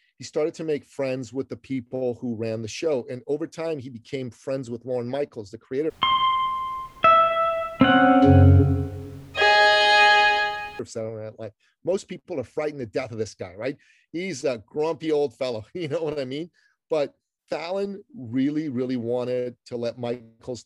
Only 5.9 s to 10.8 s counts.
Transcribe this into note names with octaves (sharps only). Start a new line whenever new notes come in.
C6
E5
C4 C#4 F#5
F#2 C#3
G#4 D#5